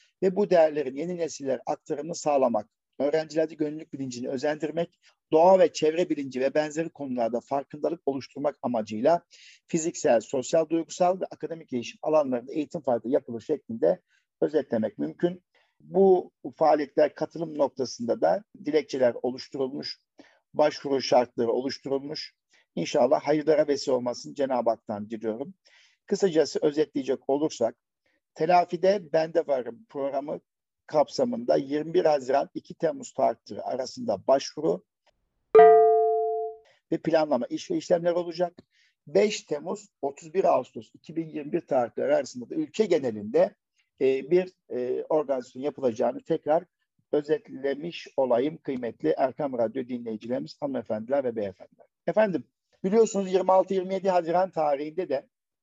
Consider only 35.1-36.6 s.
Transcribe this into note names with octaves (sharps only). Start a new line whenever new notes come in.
A4 F5